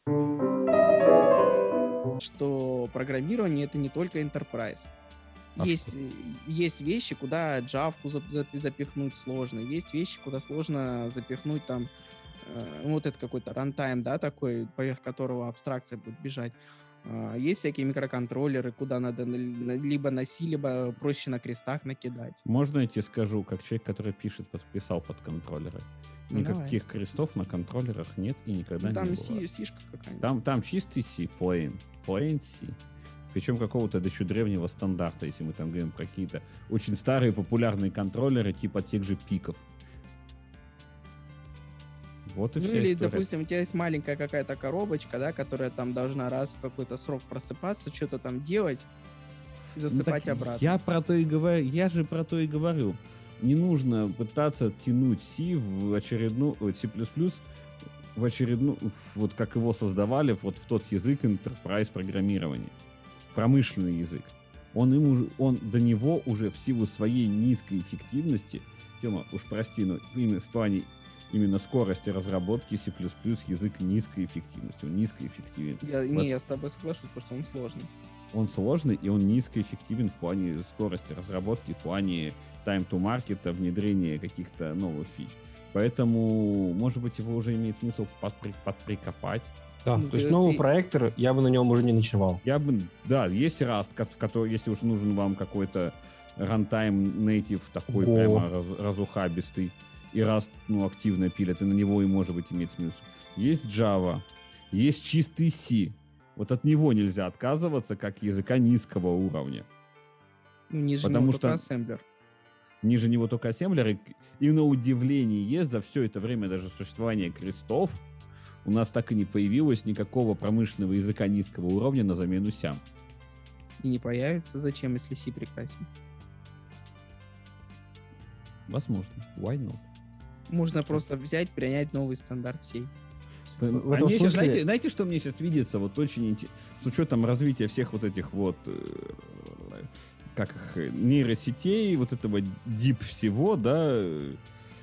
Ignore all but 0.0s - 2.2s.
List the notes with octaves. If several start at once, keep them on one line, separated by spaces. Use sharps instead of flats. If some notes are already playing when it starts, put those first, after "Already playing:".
D3
G3 C4
E5
G3 D#5
D#5
C#5
B3 E4 G#4 D5
C#5
C5
G3 B4
B3 E4
C3